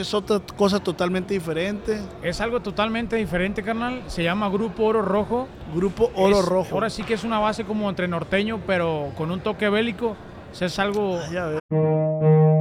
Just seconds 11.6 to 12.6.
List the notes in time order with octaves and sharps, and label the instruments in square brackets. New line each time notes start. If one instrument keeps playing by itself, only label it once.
[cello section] D#3
D#3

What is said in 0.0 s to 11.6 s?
¿Es otra cosa totalmente diferente? Es algo totalmente diferente, carnal. Se llama Grupo Oro Rojo. Grupo Oro Es- Rojo. Ahora sí que es una base como entre norteño, pero con un toque bélico. O sea, es algo, Ay, a ver.